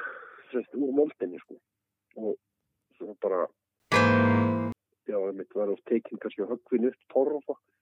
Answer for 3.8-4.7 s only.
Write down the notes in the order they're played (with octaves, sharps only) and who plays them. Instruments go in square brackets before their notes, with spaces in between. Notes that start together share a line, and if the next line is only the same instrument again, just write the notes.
[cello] G#2 A#3 [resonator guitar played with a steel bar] E3 B4 C5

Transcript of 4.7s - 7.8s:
já, einmitt var oft tekin kannski höggvin upp torfa